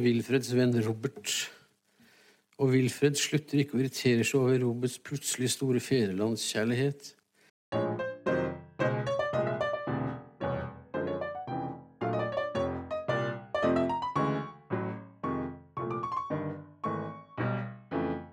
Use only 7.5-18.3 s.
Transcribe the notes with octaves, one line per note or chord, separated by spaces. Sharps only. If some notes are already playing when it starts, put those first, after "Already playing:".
A#1 A2 F3 G#3 C#5
C5
F2 C3 D#3 F#3 C5
C#2 B2 G#3 C5
C#5
D5
C2 A#2 F3 G#3 D#5
E5
D5
D5
E1 D2 C3 E3
F1 E2 B2 G3 C#5
F#2 D3 F3 G#3 C5
C#5
D5
F#5
F1 F2 C#3 E3 G5
A#1 A#2 F#3 A3 F5
D#5
D5
C#5
D5
F1 F2 C3 C#5
D#5
C2 A#2 G3 D5
D5
F2 C3 F3 A3 D#5
E5
A#5
B5
D2 C#3 E3 G#3 C#6
A1 A2 F#3
F2 C3 D#3 G#3 C#6
C2 A#2 F3 A3 C#6
D6
C#6
C6
C#6
G1 G2 D#3
G#1 G#2 E3 A3 C#6
B1 B2 G3
F2 C#3 E3 A3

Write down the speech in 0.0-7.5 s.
Wilfreds venn Robert. Og Wilfred slutter ikke å irritere seg over Roberts plutselig store fedrelandskjærlighet.